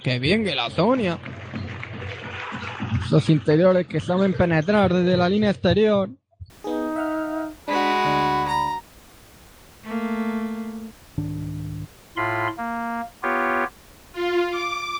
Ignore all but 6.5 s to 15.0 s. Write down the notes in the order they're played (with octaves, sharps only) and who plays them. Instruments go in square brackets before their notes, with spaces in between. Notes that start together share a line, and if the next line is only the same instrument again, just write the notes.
[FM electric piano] B3 G#4 [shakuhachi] D#4
[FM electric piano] E5 F#5 F6
[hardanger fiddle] G#3 F#4 [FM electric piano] D4 B6 [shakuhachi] B5
[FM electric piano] D2 D4
[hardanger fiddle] A#5
[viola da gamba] A3 A#3
[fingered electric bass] C2 G#2 D#3 D4
[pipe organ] A2 F4 B5 C6
A#3
B3 F4 G4 C#5
[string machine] F4
D6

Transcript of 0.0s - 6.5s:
Qué bien que la Sonia. Los interiores que saben penetrar desde la línea exterior.